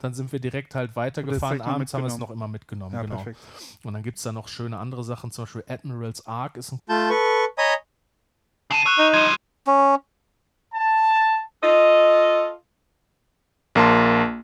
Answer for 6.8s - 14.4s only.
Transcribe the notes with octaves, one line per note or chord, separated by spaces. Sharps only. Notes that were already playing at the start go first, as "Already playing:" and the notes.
A3 F4 A5 G6
A4 B4 C#6
C#5 D#5 G#5 A#5 B5 D#6
C#3 A5 C7 D#7
C#5 E6 F#6 E7
D#4
F3 G3 G#6 E7
C#4
A5
F4 A4 D#5
A#1 A#3 A5 C6